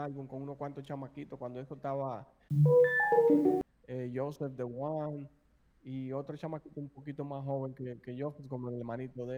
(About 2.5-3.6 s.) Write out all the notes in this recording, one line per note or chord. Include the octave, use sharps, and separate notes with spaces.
D3
B4
A6
G#5
A#4
D4
F#4